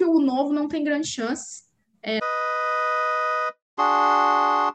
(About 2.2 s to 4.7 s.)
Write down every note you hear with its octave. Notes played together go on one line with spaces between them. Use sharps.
B4 D#5
D4 F#4 G#4 C6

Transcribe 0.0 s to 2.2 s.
o novo não tem grande chance é,